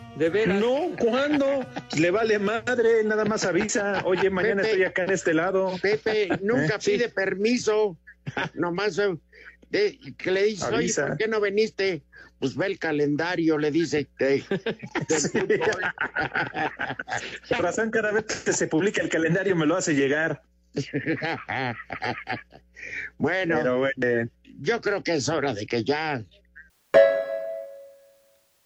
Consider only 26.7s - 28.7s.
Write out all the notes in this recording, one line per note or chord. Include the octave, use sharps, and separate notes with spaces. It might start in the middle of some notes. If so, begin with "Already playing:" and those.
C#5 E5